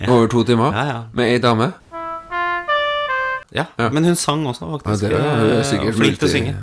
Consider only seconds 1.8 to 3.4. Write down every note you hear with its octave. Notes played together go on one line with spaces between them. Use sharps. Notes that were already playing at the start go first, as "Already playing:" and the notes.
E4
F4
D5
C5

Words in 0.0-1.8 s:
Over to timer? Ja, ja. Med ei dame?